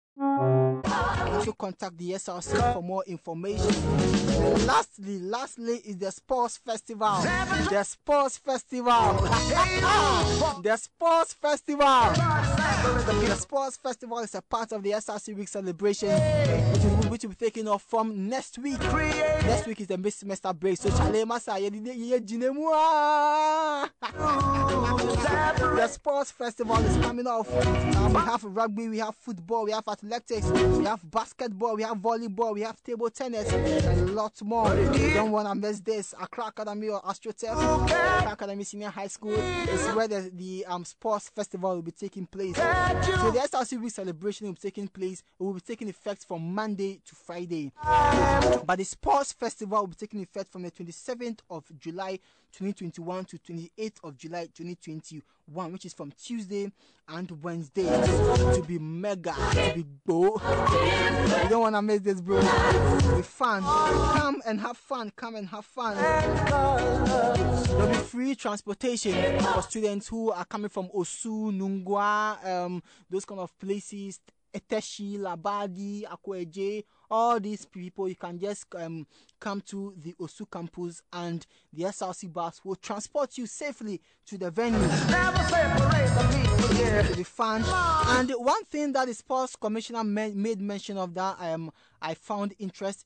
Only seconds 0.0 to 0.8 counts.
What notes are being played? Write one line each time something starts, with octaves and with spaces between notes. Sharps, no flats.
C#4
C3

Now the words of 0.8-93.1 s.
Also contact the SRC for more information. And lastly, lastly is the sports festival. The sports festival. the sports festival. The sports festival is a part of the SRC week celebration, which, will be taking off from next week. Next week is the mid semester break, so Chale Masa, the sports festival is coming off. Um, we have rugby, we have football, we have athletics, we have basketball, we have volleyball, we have table tennis, and a lot more. You don't want to miss this. Accra Academy or AstroTurf, Accra Academy Senior High School is where the, the um, sports festival will be taking place. So the SRC week celebration will be taking place. It will be taking effect from Monday to Friday. But the sports festival will be taking effect from the 27th of July 2021 to 28th of July 2021, which is from Tuesday and Wednesday. To be mega, to be go. You don't want to miss this, bro. Be fun. Come and have fun. Come and have fun. There'll be free transportation for students who are coming from Osu, Nungwa, um, those kind of places. Eteshi, Labadi, Akweje, all these people, you can just um, come to the Osu campus and the SRC bus will transport you safely to the venue. To the fun. And one thing that the sports commissioner made mention of that um, I found interest